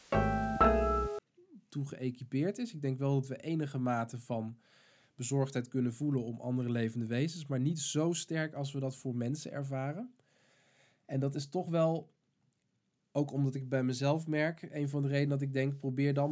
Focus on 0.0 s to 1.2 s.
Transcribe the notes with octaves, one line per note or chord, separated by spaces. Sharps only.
G#1 A3 G4 C#5 E5 G5
B1 A3 A#3 G#4 E5 E6